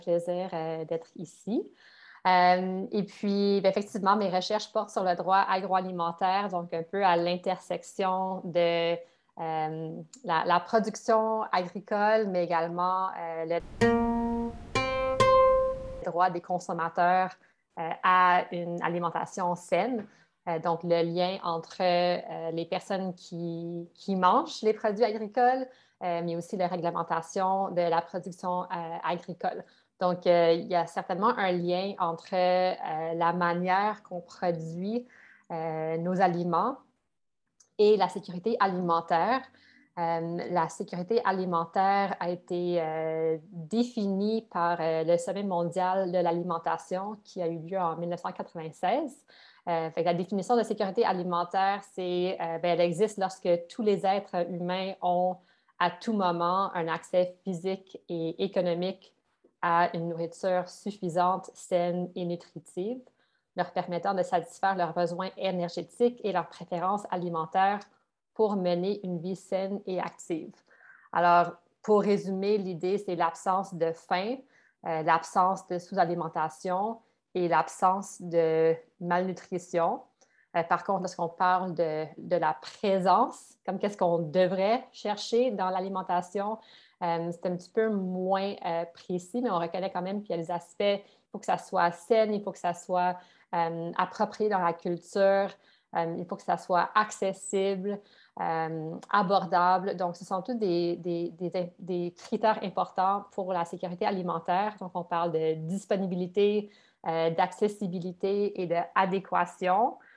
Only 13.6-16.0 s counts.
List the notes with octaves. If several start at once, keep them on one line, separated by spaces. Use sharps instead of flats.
A#3
C4
C5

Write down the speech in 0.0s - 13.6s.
plaisir euh, d'être ici. Euh, et puis, ben, effectivement, mes recherches portent sur le droit agroalimentaire, donc un peu à l'intersection de la, production agricole, mais également le